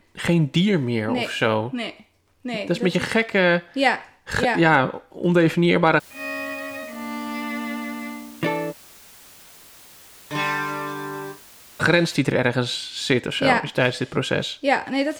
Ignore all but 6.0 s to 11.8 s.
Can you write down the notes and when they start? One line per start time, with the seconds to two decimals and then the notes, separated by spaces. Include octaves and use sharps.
6.14 C#4 D#5
6.87 A#3 D4
8.43 E3 D4 A4
10.31 D3 G3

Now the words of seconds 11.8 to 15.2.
grens die er ergens zit of zo is tijdens dit proces. Ja, nee, dat